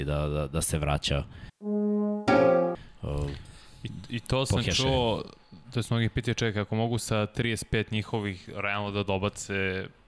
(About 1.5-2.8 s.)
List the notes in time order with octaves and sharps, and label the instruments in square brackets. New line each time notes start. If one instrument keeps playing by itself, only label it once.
[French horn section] G#3
[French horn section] F3 C4 [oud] C#4 G4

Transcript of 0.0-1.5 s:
da, da, da se vraća